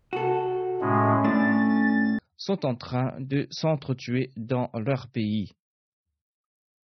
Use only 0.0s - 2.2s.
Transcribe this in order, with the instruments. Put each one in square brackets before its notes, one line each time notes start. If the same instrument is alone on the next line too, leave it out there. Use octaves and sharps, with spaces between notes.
[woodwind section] C3 [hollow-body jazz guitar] F#4 A4
[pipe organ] A2 G#3 [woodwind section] C#4
[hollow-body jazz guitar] A2 A3 D4 [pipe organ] A6